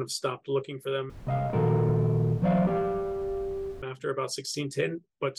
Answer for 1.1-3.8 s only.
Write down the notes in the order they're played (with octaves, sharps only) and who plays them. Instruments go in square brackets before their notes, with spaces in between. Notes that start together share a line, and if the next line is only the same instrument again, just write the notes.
[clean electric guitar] C2 D#5 F5
A#2 D#3 F3 F#4 A4 A#4
E3 F#3 C5 D5 E5 F5
G4 D5 F5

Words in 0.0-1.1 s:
of stopped looking for them